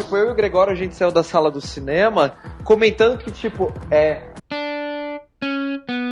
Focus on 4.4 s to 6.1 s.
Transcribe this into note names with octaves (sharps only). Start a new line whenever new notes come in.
D4
C#4
B3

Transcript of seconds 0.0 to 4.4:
tipo, eu e o Gregório, a gente saiu da sala do cinema comentando que, tipo, é,